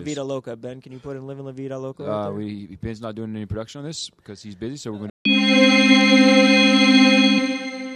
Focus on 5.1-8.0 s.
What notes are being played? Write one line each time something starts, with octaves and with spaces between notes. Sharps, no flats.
G#3 C4 C#4 C7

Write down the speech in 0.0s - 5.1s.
Vida Loca. Ben, can you put in living La Vida Loca? Uh, we Ben's not doing any production on this because he's busy, so we're going